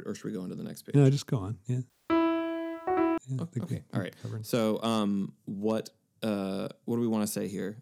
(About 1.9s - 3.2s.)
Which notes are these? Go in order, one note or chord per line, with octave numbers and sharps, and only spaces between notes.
E4
F#4
E4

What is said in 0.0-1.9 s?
or should we go into the next page? No, just go on. Yeah.